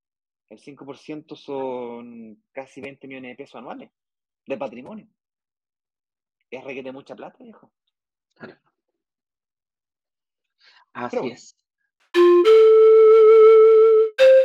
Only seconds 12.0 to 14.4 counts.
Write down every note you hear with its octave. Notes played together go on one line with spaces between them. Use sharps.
F4
A4
C5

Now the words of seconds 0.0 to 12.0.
el 5% son casi 20 millones de pesos anuales de patrimonio. Es requete mucha plata, viejo. Así es.